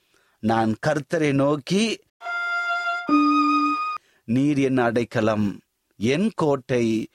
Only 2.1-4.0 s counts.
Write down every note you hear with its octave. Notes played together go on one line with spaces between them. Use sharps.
F5
D4 D#6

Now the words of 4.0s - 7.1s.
நீர் என் அடைக்கலம் என் கோட்டை